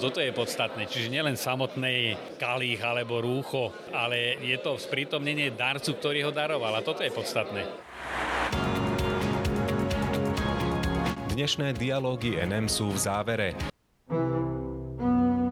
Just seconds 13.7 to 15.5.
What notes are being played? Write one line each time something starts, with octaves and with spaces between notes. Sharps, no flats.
C2 C3 E3
F#2 B3